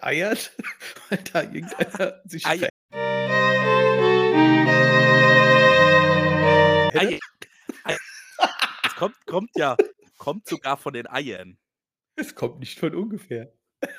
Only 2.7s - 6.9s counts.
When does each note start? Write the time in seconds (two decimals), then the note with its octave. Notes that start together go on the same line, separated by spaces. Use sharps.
2.94 C3 G3 A#4 D5
3.28 C5 D#5
3.63 A4 C5
3.99 F#4 A4
4.33 C3 D#3 A3 D#4 G4
4.69 C5 D#5
5.73 F#2 D#3 F#3
6.43 A#4 D5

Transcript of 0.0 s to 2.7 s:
eiert, weil da irgendeiner sich Ei?